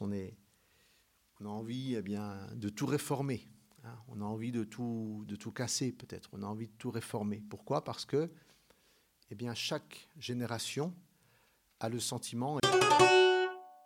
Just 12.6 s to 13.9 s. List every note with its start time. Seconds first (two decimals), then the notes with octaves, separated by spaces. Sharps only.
12.63 G4
12.72 F#4
12.81 G#4
12.90 D4
12.99 F#4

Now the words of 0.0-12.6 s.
on, est, on a envie eh bien, de tout réformer. Hein. On a envie de tout, de tout casser, peut-être. On a envie de tout réformer. Pourquoi? Parce que eh bien, chaque génération a le sentiment